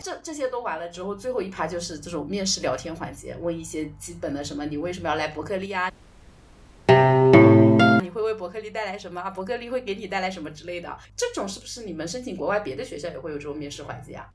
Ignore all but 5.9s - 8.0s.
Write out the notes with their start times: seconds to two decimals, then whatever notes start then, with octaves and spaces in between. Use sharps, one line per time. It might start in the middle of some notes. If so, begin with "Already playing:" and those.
6.89 C3
7.33 A2
7.79 F5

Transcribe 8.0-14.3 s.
你会为伯克利带来什么？伯克利会给你带来什么之类的。这种是不是你们申请国外别的学校也会有这种面试环节啊？